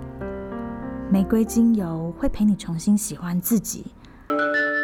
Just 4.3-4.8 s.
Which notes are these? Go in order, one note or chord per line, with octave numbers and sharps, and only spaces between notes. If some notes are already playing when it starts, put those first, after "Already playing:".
Already playing: D4 A4 D5 E6
F#6
A6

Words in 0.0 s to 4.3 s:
玫瑰精油会陪你重新喜欢自己。